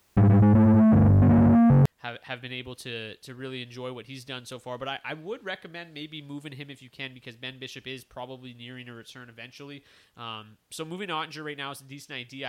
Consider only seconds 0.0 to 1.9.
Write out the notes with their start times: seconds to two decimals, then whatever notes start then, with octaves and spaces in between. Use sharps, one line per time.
0.17 G#2 G3
0.30 G3
0.42 G#3
0.55 A3
0.92 G2 D3
1.21 B3
1.29 A#3
1.70 C#3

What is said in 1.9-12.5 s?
have, have been able to to really enjoy what he's done so far. But I, I would recommend maybe moving him if you can because Ben Bishop is probably nearing a return eventually. Um, so moving Oettinger right now is a decent idea.